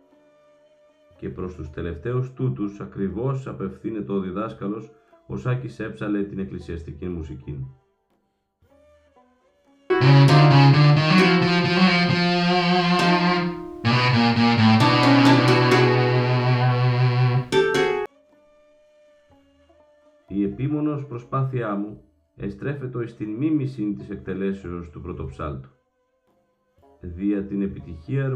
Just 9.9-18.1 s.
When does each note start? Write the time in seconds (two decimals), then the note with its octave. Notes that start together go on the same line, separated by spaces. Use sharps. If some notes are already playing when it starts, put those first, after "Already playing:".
Already playing: E4 F#4
10.01 C3
10.06 C#3
10.28 D3 D#4 F4
10.50 C#3
10.73 D3
10.96 D#3
11.10 F#3
11.18 F3 E4 F#4
11.42 F3
11.64 F3
11.77 F#3
11.87 F3
12.10 F3
12.99 D#4 F4
13.85 A#2
13.90 B2
14.13 A#2
14.36 A#2
14.58 A2
14.80 B2 D4 E4
15.03 C#4 D#4
15.25 D4 E4
15.48 E4 F#4
15.71 F#4 G#4
17.52 G4 A4
17.74 F#4 G#4